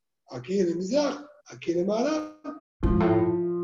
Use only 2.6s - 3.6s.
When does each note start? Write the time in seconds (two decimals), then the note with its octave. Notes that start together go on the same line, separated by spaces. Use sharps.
2.83 G#2 F3
3.00 A2